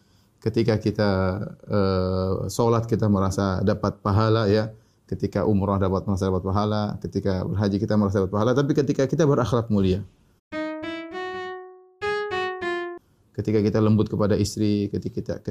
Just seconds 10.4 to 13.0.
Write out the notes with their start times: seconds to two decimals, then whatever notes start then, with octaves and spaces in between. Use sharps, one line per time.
10.53 D#4
10.83 E4
11.13 F#4
12.02 G#4
12.31 F#4
12.62 F4